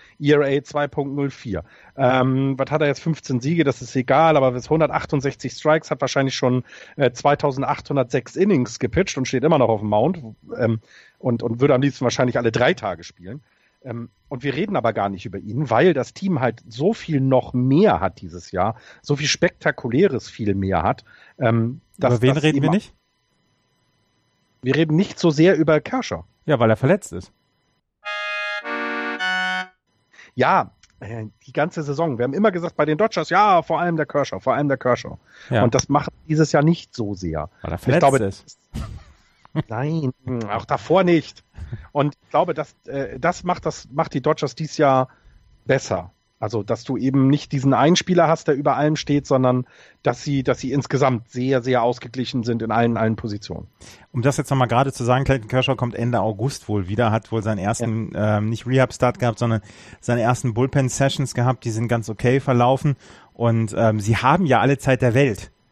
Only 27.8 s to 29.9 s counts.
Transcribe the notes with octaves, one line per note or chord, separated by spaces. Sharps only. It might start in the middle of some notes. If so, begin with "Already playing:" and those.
D#5 F5 G#5
A#3 D4 F#4
F#3 F#5 F#6 G6 A6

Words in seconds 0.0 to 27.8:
ERA 2.04. Ähm, was hat er jetzt? 15 Siege, das ist egal, aber bis 168 Strikes hat wahrscheinlich schon äh, 2806 Innings gepitcht und steht immer noch auf dem Mount ähm, und, und würde am liebsten wahrscheinlich alle drei Tage spielen. Ähm, und wir reden aber gar nicht über ihn, weil das Team halt so viel noch mehr hat dieses Jahr, so viel Spektakuläres viel mehr hat. Ähm, über wen reden wir nicht? Wir reden nicht so sehr über Kershaw. Ja, weil er verletzt ist.